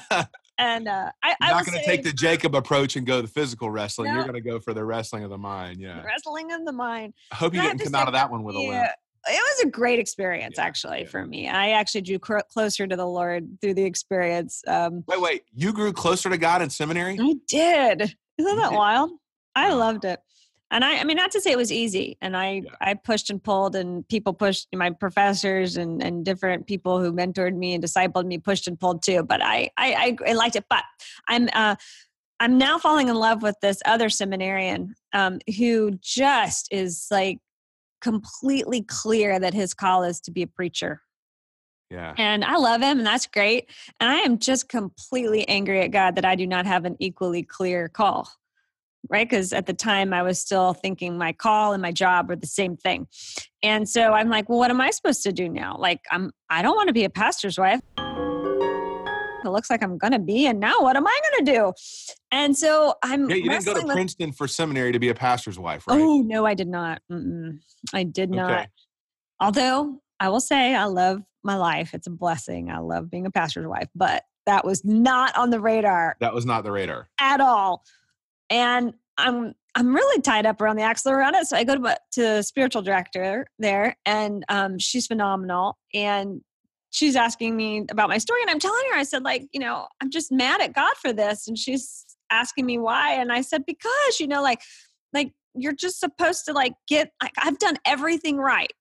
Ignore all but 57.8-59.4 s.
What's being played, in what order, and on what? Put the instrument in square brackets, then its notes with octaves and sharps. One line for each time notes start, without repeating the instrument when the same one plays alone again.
[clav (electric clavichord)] D#2 C4 G#5 [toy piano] D6 [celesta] G#6 [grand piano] G7
[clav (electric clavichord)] F3 [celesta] D4 B4 C#6
[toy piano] G4 C5
[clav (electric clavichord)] F#3 [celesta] A4 [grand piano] C#5 A#5
[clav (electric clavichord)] G#4 G5 A#5 [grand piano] G#6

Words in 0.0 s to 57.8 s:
And uh, I, You're not going to take the Jacob approach and go the physical wrestling. No. You're going to go for the wrestling of the mind. Yeah, wrestling of the mind. I hope you didn't come out of that one with yeah, a limp. It was a great experience, yeah, actually, yeah. for me. I actually drew cr- closer to the Lord through the experience. Um, wait, wait, you grew closer to God in seminary? I did. Isn't that wild? I loved it and I, I mean, not to say it was easy. And I, yeah. I pushed and pulled, and people pushed my professors and, and different people who mentored me and discipled me pushed and pulled too. But I, I, I liked it. But I'm, uh, I'm now falling in love with this other seminarian um, who just is like completely clear that his call is to be a preacher. Yeah. And I love him, and that's great. And I am just completely angry at God that I do not have an equally clear call right? Because at the time I was still thinking my call and my job were the same thing. And so I'm like, well, what am I supposed to do now? Like, I'm, I don't want to be a pastor's wife.